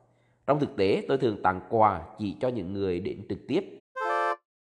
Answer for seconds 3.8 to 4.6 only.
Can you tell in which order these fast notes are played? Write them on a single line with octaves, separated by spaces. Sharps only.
C5 A4 F4 D5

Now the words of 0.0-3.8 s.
Trong thực tế, tôi thường tặng quà chỉ cho những người đến trực tiếp